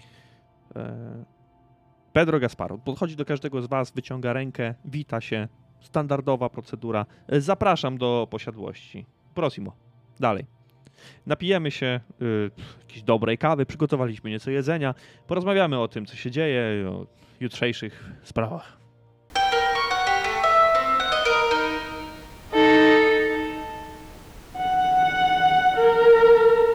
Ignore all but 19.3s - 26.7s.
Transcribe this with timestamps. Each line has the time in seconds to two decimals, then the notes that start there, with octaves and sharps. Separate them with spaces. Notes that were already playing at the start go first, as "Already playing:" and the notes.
19.35 G5
19.52 A#4
19.75 C#6
19.91 F#5
20.07 G4
20.24 A3
20.44 E5
20.75 C4
21.00 F#5
21.12 D#5
21.25 A#4
21.51 D#4
22.52 D#4 A4
24.57 F#5
25.77 A#4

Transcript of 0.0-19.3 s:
E, Pedro Gasparo podchodzi do każdego z was, wyciąga rękę, wita się. Standardowa procedura. E, Zapraszam do posiadłości. Prosimo. Dalej. Napijemy się y, jakiejś dobrej kawy, przygotowaliśmy nieco jedzenia, porozmawiamy o tym, co się dzieje, o jutrzejszych sprawach.